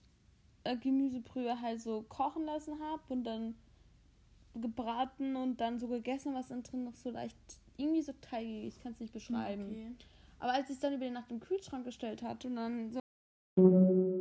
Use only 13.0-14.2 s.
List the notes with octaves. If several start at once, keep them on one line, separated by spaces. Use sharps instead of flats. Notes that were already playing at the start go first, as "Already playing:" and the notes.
F#3